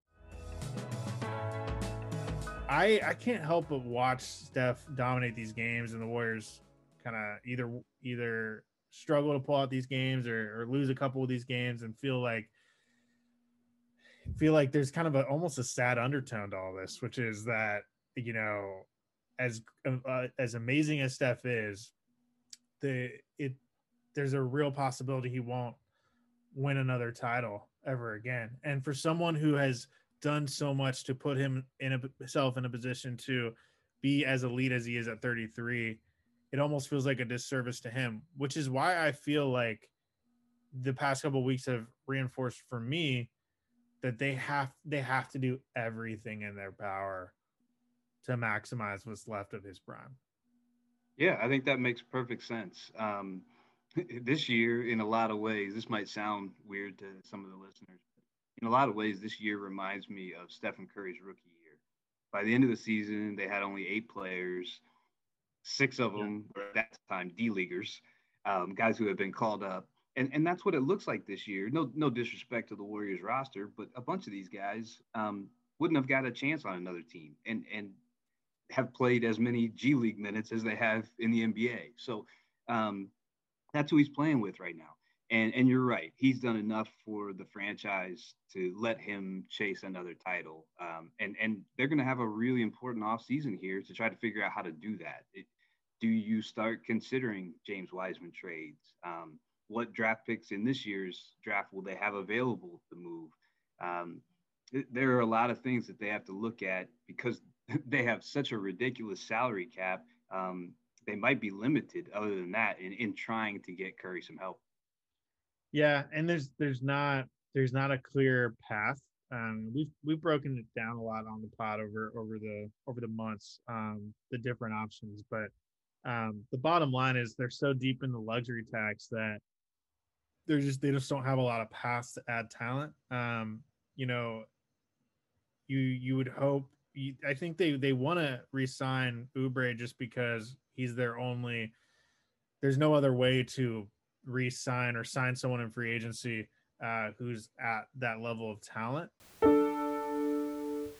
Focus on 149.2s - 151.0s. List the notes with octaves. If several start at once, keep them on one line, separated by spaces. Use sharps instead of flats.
D4 A4